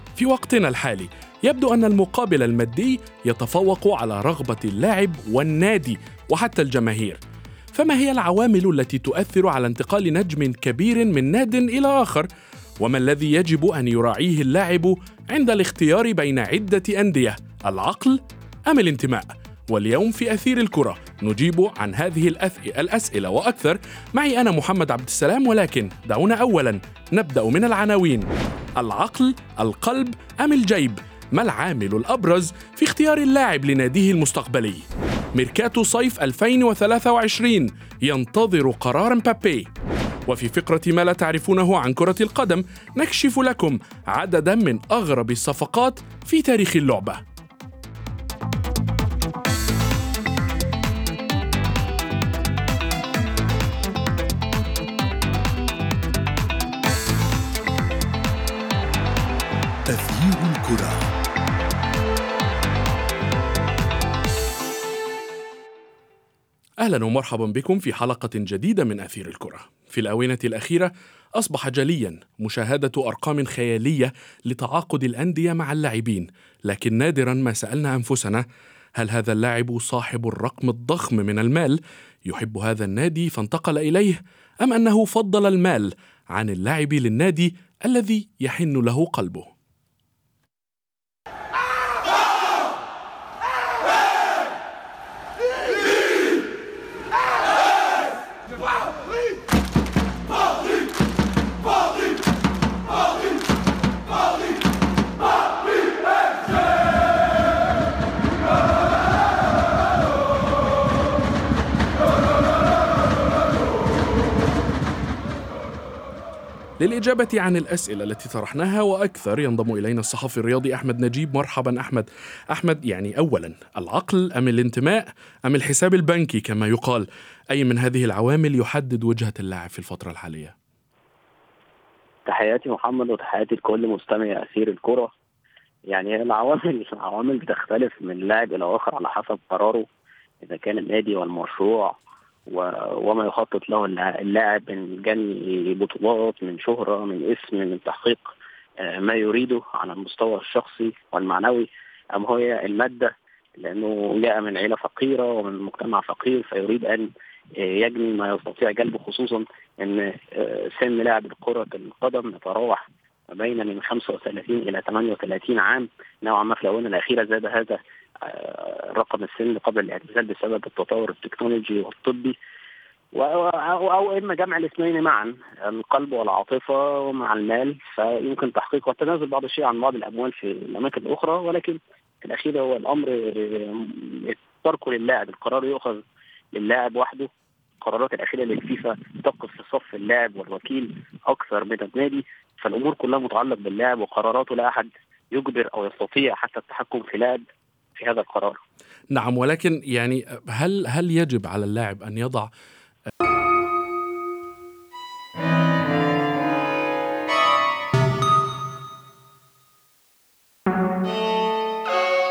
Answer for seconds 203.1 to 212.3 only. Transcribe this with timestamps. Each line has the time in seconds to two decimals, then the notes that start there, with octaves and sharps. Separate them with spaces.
203.20 F4 D#6 C#7
204.93 B5
205.36 E3 C4 C#4 B4 D5 D#5
205.83 D3 F5
206.33 C#4 D#4 F4 A4 B4 G#5
207.27 D5 E5 A#5 B5 C#6 D#6
207.94 C3
208.22 D#6
210.66 F#3
211.05 A3 D#5
211.86 F#4 C#5 F5 D#6